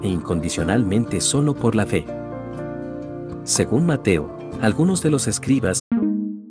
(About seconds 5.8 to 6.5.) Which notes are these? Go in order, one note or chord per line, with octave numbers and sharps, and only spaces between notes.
A#3
G#3
D#4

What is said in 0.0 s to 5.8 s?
e incondicionalmente solo por la fe. Según Mateo, algunos de los escribas